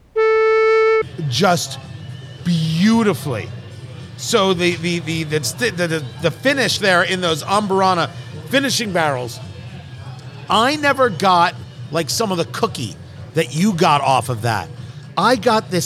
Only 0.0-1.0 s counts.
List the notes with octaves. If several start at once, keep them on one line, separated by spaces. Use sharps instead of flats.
A4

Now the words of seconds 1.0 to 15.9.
just beautifully. So the the the the, the, the, finish there in those Amburana finishing barrels, I never got like some of the cookie that you got off of that. I got this